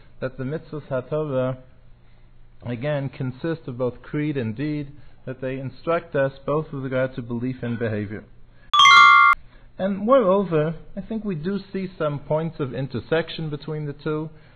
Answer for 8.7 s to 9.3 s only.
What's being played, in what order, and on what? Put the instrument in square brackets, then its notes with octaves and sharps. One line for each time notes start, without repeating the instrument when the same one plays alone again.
[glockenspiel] D6
C#6
C7
F6
D6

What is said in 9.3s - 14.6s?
And moreover, I think we do see some points of intersection between the two,